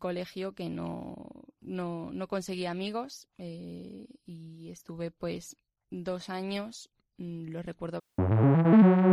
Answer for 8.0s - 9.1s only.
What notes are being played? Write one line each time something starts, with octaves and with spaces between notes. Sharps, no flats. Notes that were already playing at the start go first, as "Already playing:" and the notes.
F#2
A2
C#3
E3
E3
A3
F#3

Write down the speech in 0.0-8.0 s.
colegio que no, no, no conseguía amigos eh, y estuve pues dos años, mm, los recuerdo